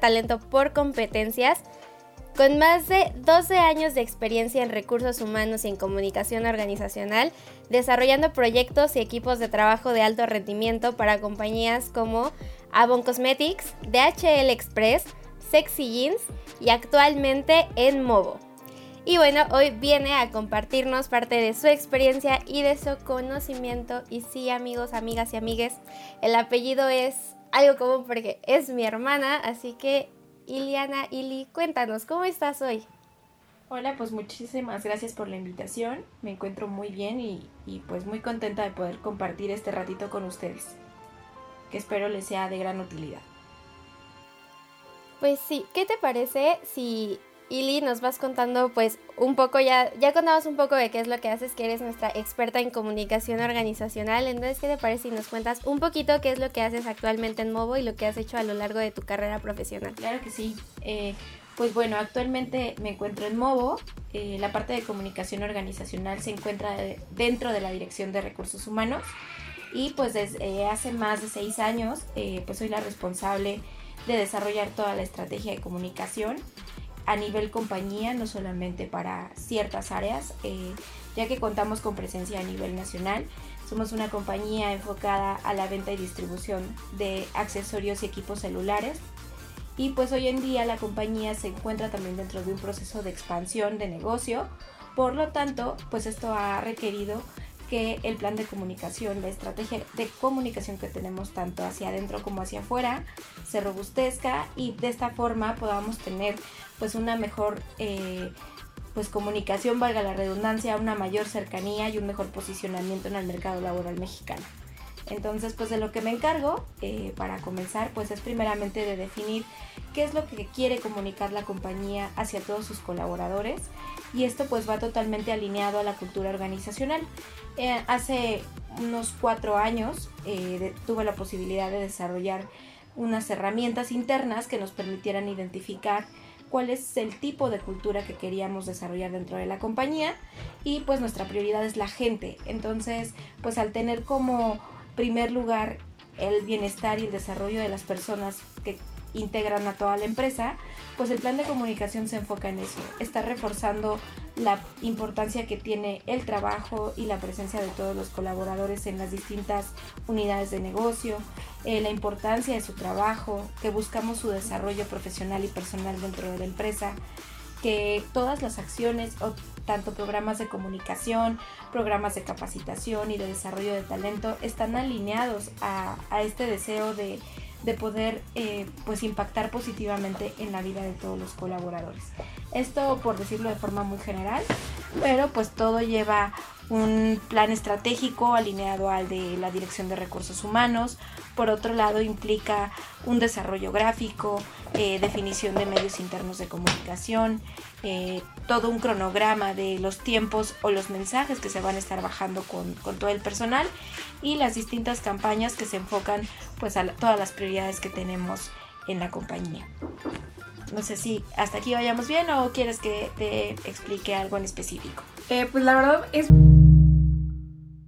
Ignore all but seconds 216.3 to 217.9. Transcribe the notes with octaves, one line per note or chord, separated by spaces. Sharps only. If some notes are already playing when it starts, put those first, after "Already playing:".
Already playing: C2 C3 D#3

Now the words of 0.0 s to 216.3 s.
Talento por competencias. Con más de 12 años de experiencia en recursos humanos y en comunicación organizacional, desarrollando proyectos y equipos de trabajo de alto rendimiento para compañías como Avon Cosmetics, DHL Express, Sexy Jeans y actualmente en Movo. Y bueno, hoy viene a compartirnos parte de su experiencia y de su conocimiento. Y sí, amigos, amigas y amigues, el apellido es algo común porque es mi hermana, así que Iliana, Ili, cuéntanos, ¿cómo estás hoy? Hola, pues muchísimas gracias por la invitación. Me encuentro muy bien y, y, pues muy contenta de poder compartir este ratito con ustedes, que espero les sea de gran utilidad. Pues sí, ¿qué te parece si Ili nos vas contando pues un poco ya, ya contamos un poco de qué es lo que haces, que eres nuestra experta en comunicación organizacional, entonces ¿qué te parece si nos cuentas un poquito qué es lo que haces actualmente en Movo y lo que has hecho a lo largo de tu carrera profesional? Claro que sí, eh, pues bueno, actualmente me encuentro en Movo, eh, la parte de comunicación organizacional se encuentra dentro de la Dirección de Recursos Humanos. Y pues desde hace más de seis años eh, pues soy la responsable de desarrollar toda la estrategia de comunicación a nivel compañía, no solamente para ciertas áreas, eh, ya que contamos con presencia a nivel nacional. Somos una compañía enfocada a la venta y distribución de accesorios y equipos celulares. Y pues hoy en día la compañía se encuentra también dentro de un proceso de expansión de negocio. Por lo tanto, pues esto ha requerido que el plan de comunicación, la estrategia de comunicación que tenemos tanto hacia adentro como hacia afuera, se robustezca y de esta forma podamos tener pues una mejor eh, pues comunicación, valga la redundancia, una mayor cercanía y un mejor posicionamiento en el mercado laboral mexicano. Entonces, pues de lo que me encargo, eh, para comenzar, pues es primeramente de definir qué es lo que quiere comunicar la compañía hacia todos sus colaboradores y esto pues va totalmente alineado a la cultura organizacional. Eh, hace unos cuatro años eh, tuve la posibilidad de desarrollar unas herramientas internas que nos permitieran identificar cuál es el tipo de cultura que queríamos desarrollar dentro de la compañía y pues nuestra prioridad es la gente. Entonces, pues al tener como primer lugar el bienestar y el desarrollo de las personas que integran a toda la empresa, pues el plan de comunicación se enfoca en eso, está reforzando la importancia que tiene el trabajo y la presencia de todos los colaboradores en las distintas unidades de negocio, eh, la importancia de su trabajo, que buscamos su desarrollo profesional y personal dentro de la empresa, que todas las acciones tanto programas de comunicación, programas de capacitación y de desarrollo de talento están alineados a, este deseo de, poder eh, pues impactar positivamente en la vida de todos los colaboradores. Esto por decirlo de forma muy general, pero pues todo lleva un plan estratégico alineado al de la Dirección de Recursos Humanos. Por otro lado, implica un desarrollo gráfico, eh, definición de medios internos de comunicación, eh, todo un cronograma de los tiempos o los mensajes que se van a estar bajando con, todo el personal y las distintas campañas que se enfocan pues a todas las prioridades que tenemos en la compañía. No sé si hasta aquí vayamos bien o quieres que te explique algo en específico. Eh, pues la verdad es